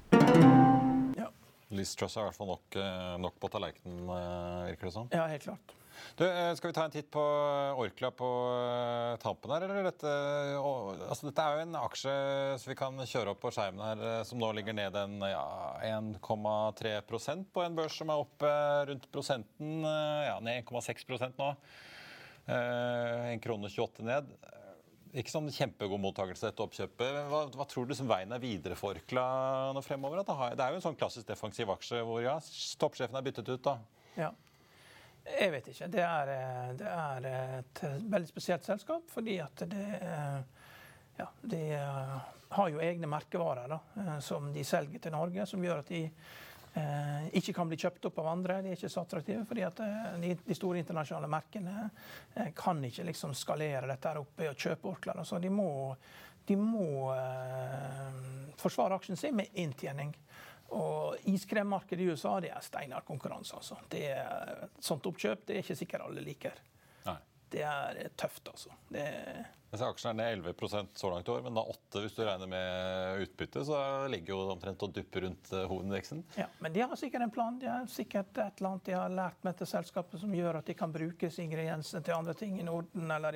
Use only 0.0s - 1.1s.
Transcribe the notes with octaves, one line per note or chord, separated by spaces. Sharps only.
A#3
D3
B3
E3
C3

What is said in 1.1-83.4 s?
Ja. Liz Truss er i hvert fall nok, eh, nok på tallerkenen, eh, virker det som. Ja, helt klart. Du, eh, skal vi ta en titt på Orkla på eh, tampen her, eller? Dette, altså, dette er jo en aksje som vi kan kjøre opp på skjermen her, eh, som nå ligger ned en ja, 1,3% på en børs som er opp eh, rundt prosenten. eh, Ja, ned 1,6 nå. Eh, 1 krone 28 ned. Ikke sånn kjempegod mottakelse dette oppkjøpet. Hva, hva tror du som veien er videre for Orkla nå fremover? Det er jo en sånn klassisk defensiv aksje hvor ja, toppsjefen er byttet ut, da. Ja. Jeg vet ikke. Det er, eh, det er et veldig spesielt selskap fordi at det eh, ja, De eh, har jo egne merkevarer da, som de selger til Norge, som gjør at de eh, ikke kan bli kjøpt opp av andre. De er ikke så attraktive fordi at de, de store internasjonale merkene kan ikke liksom skalere dette her oppe og kjøpe orkler. Så de må, de må eh, forsvare aksjen sin med inntjening. Og iskremmarkedet i USA det er steinhard konkurranse. altså. Det er, sånt oppkjøp det er ikke sikkert alle liker. Nei. Det er tøft, altså. Det, ser, aksjene er ned 11% så langt i år, men da 8 hvis du regner med utbytte. Så ligger jo omtrent og dupper rundt eh, hovedindeksen. ja, men de har sikkert en plan. De har sikkert et eller annet de har lært med dette selskapet som gjør at de kan brukes ingrediensene til andre ting i Norden eller